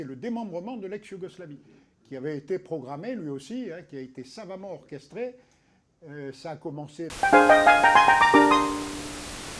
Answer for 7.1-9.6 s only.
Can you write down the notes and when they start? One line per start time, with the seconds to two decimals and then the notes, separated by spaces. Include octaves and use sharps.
7.23 G5
7.33 D4 G#4 C5 F5 G#5
7.49 D#5 G5
7.67 F5 G#5
7.84 G5 A#5
7.95 G#5 C6
8.08 G5 A#5
8.21 A#5 D6
8.34 D4 G4 A#4 A#5 D6
8.51 C6 D#6